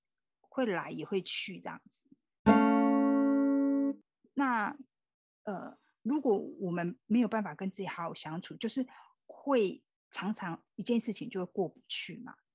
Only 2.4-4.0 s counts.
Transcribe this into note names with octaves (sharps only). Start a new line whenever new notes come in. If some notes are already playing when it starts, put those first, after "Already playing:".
A3 C#4 F5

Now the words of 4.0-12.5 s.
那呃，如果我们没有办法跟自己好好相处，就是会常常一件事情就会过不去嘛，